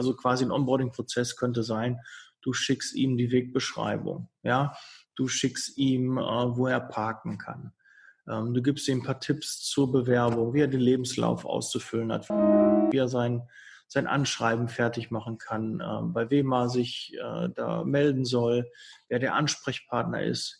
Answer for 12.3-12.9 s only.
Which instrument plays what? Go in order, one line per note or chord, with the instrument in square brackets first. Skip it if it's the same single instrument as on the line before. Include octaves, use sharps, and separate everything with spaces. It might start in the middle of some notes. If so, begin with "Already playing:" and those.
Already playing: [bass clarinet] G#3 [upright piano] E4
[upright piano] D#4
F#4
E4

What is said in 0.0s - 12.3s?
Also quasi ein Onboarding-Prozess könnte sein, du schickst ihm die Wegbeschreibung, ja, du schickst ihm, äh, wo er parken kann. Ähm, du gibst ihm ein paar Tipps zur Bewerbung, wie er den Lebenslauf auszufüllen hat,